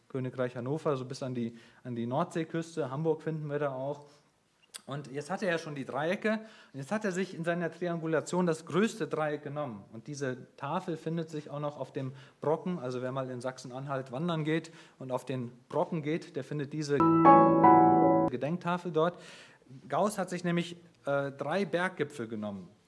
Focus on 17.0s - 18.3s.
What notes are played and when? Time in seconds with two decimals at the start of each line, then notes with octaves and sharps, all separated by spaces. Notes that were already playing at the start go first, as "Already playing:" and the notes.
Already playing: E3 B5 E6
17.25 C#4 G#5 C#6
17.63 E3 F#5 B5
18.02 C#4